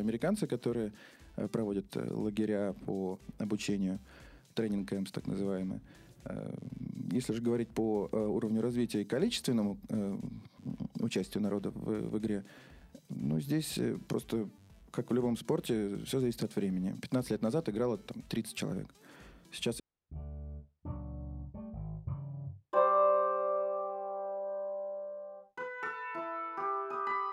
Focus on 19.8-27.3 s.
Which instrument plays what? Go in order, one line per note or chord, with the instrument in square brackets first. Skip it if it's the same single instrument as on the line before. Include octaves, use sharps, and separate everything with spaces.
[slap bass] D2 D3
C#2 A#2 F#3 D4
G3 A3
G#1
G2 C#3 E3 G3
[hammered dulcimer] G3 C5 D5
[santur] B4
A4
E4
G4
D#6
B5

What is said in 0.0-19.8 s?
американцы, которые э, проводят э, лагеря по обучению тренинг кэмпс так называемые. Э, если же говорить по э, уровню развития и количественному э, участию народа в, в игре, ну, здесь просто, как в любом спорте, все зависит от времени. 15 лет назад играло там 30 человек. Сейчас